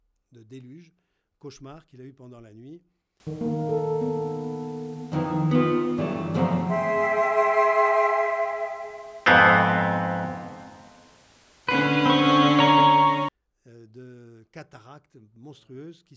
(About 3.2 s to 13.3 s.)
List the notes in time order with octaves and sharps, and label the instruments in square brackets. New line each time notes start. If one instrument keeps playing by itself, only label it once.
[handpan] D#3
A#3
A4
B3
[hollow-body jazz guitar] F2 D#3 E3
B3 D#4 F4
G2 E3 F#3 A3
F#2 F3 A3 C4 F#5 A#5
[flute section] G#4 E5 G5 C6
[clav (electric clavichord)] F2 G#2 B3 C4
[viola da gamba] D3 C#4 [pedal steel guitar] B4
[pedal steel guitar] C4 C#6
C#5 A#5 C#6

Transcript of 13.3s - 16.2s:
euh, de cataractes monstrueuses qui